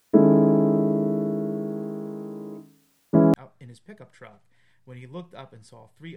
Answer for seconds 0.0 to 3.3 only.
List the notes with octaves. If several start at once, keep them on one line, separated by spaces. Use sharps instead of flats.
D#3 G#3 C#4 E4 A4
E3 G#3 C#4 E4